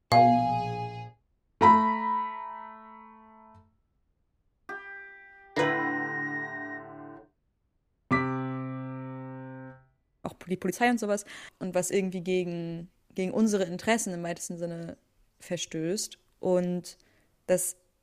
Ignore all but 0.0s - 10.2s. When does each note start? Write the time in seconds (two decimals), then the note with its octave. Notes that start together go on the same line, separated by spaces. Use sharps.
0.12 A#1 B2 G#4 F5
1.61 A3 A#5 B5
4.69 G4
5.56 A2 D3 E4 B4 A#5 C6 A#6
8.11 C3 D6 B6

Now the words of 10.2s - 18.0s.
auch die Polizei und sowas. Und was irgendwie gegen, gegen unsere Interessen im weitesten Sinne verstößt. Und das